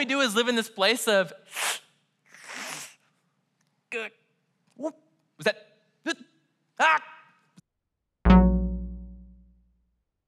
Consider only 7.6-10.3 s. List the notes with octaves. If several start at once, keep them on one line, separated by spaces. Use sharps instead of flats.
A#1 F#3